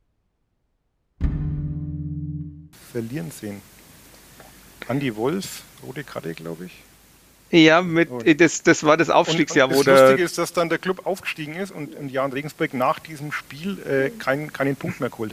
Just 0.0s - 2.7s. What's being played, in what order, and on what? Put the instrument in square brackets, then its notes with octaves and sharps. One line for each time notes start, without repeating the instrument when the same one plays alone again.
[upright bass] E2 D3